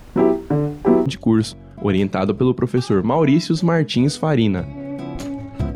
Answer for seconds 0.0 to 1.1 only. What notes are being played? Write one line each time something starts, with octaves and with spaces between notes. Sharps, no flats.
F#3 B3 E4 G4
D3
F#3 B3 E4 G4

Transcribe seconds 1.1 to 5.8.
de curso, orientado pelo professor Maurícios Martins Farina.